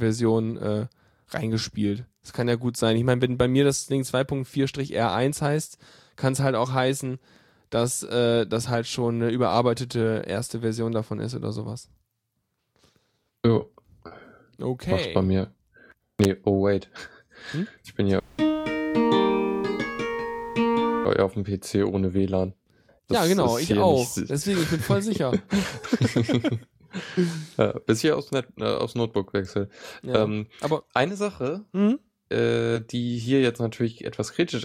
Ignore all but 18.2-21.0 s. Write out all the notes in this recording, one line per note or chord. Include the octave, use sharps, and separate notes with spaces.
D#4
A#4
A#3
G3
G#4
C#5
A#4
G#5
A#3
D4